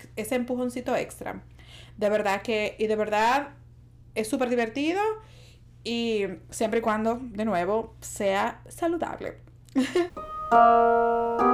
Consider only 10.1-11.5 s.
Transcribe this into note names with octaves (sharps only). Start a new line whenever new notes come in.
D#5
A#3 E5
B3 G4 G#4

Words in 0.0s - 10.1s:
ese empujoncito extra. De verdad que y de verdad es súper divertido y siempre y cuando de nuevo sea saludable